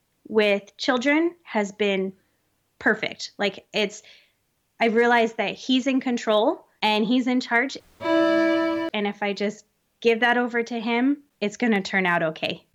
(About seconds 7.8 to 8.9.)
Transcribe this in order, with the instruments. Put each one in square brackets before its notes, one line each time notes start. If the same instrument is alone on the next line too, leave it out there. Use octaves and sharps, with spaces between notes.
[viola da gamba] E4 D5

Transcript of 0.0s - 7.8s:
with children has been perfect like it's I've realized that he's in control and he's in charge.